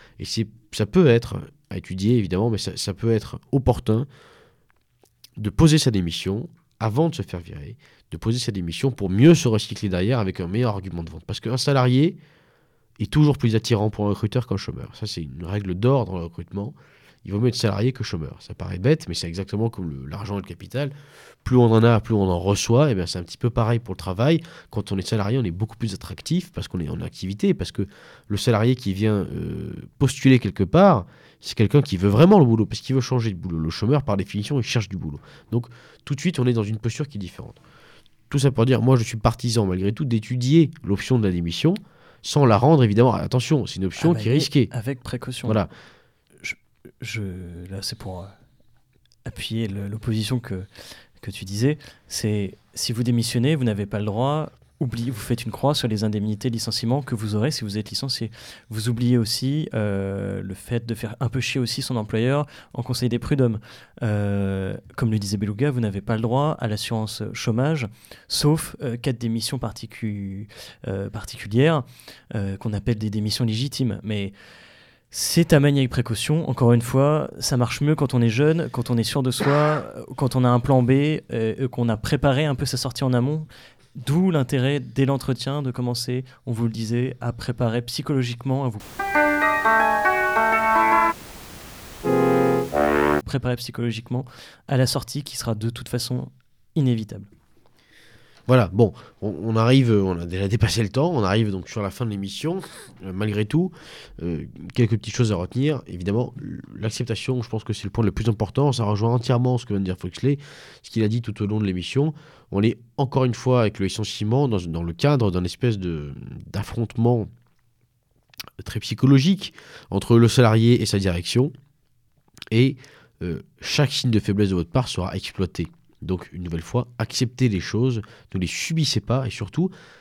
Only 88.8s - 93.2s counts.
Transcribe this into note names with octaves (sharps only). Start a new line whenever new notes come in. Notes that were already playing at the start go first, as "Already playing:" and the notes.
G4
D4
D#5
A3
G#5
F#4
A3
A4
E4
E4
C3 F3 A#3 C4 G#4 B4
D2